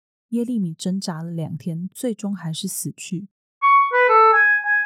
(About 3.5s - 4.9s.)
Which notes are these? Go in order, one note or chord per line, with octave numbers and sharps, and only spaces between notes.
C#6
B4
A4
G#5
G#5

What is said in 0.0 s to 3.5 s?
耶利米挣扎了两天，最终还是死去。